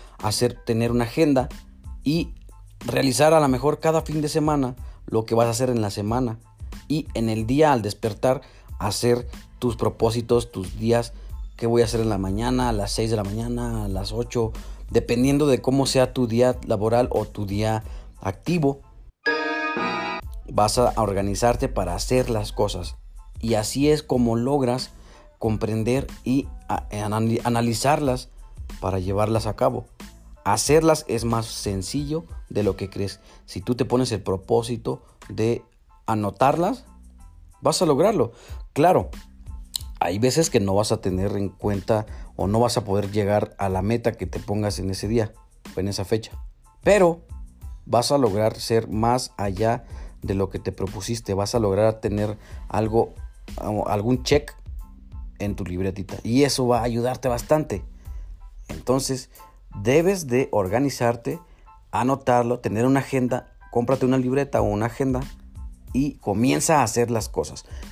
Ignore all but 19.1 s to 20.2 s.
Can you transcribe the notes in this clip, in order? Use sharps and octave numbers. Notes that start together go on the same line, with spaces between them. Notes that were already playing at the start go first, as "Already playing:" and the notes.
D4 D#4 A#4 F5 D#6 G#6
B1 E4 A#5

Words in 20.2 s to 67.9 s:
vas a organizarte para hacer las cosas. Y así es como logras comprender y analizarlas para llevarlas a cabo. Hacerlas es más sencillo de lo que crees. Si tú te pones el propósito de anotarlas, vas a lograrlo. Claro, hay veces que no vas a tener en cuenta o no vas a poder llegar a la meta que te pongas en ese día o en esa fecha. Pero vas a lograr ser más allá de lo que te propusiste. Vas a lograr tener algo, algún check en tu libretita. Y eso va a ayudarte bastante. Entonces, debes de organizarte, anotarlo, tener una agenda, cómprate una libreta o una agenda y comienza a hacer las cosas.